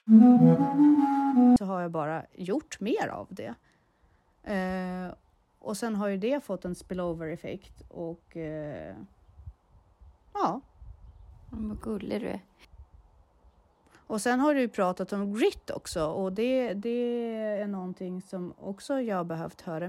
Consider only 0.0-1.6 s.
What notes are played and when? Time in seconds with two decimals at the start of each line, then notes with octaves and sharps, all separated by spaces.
0.08 A3
0.19 B3
0.38 E3
0.57 C#4
0.77 D4
0.96 C#4
1.34 B3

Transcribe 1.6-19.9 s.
så har jag bara gjort mer av det. Eh, och sen har ju det fått en spillover-effekt och eh, ja, Vad gullig du är. Och sen har du ju pratat om grit också och det, det är någonting som också jag behövt höra